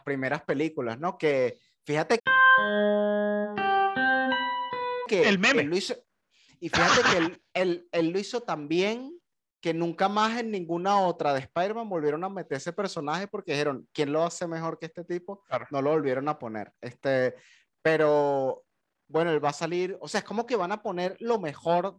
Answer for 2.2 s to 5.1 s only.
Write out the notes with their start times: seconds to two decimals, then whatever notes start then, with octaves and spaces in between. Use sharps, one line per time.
2.27 C5
2.58 G#3
3.58 G4
3.96 C4
4.32 B5
4.73 B4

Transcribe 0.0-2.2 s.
primeras películas, ¿no? Que Fíjate